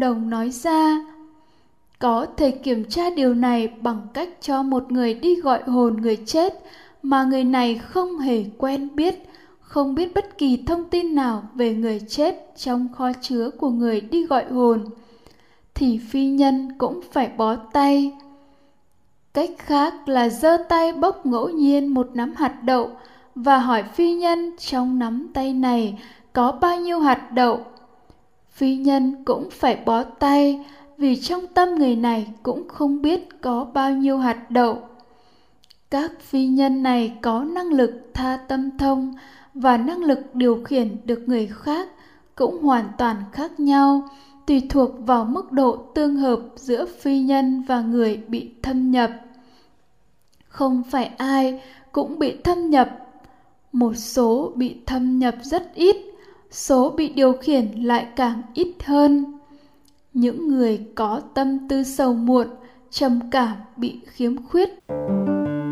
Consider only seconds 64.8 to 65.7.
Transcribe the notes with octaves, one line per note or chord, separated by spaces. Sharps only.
D2
G3
D4
D3